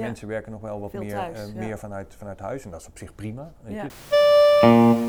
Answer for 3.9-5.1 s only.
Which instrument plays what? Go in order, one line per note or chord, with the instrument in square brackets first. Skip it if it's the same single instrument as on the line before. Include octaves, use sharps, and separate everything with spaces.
[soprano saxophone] D5
[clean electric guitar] A#2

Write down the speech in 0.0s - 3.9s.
mensen werken nog wel wat Veel meer, thuis, ja. meer vanuit, vanuit huis. En dat is op zich prima. Weet Ja. je?